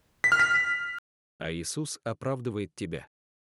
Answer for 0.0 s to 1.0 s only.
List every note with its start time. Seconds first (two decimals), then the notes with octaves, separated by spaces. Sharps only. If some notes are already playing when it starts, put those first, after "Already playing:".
0.24 B6
0.32 F6
0.39 B6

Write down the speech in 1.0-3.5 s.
А Иисус оправдывает тебя.